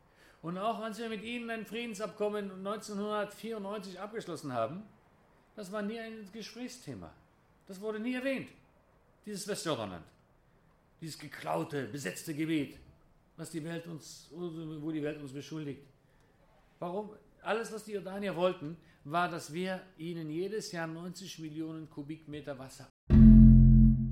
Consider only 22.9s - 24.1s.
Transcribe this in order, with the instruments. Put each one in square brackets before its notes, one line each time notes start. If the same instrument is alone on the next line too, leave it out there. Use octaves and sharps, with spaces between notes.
[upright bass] F1 A3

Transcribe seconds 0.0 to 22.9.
Und auch als wir mit ihnen ein Friedensabkommen 1994 abgeschlossen haben, das war nie ein Gesprächsthema. Das wurde nie erwähnt, dieses Westjordanland dieses geklaute, besetzte Gebiet, was die Welt uns, wo die Welt uns beschuldigt. Warum? Alles, was die Jordanier wollten, war, dass wir ihnen jedes Jahr 90 Millionen Kubikmeter Wasser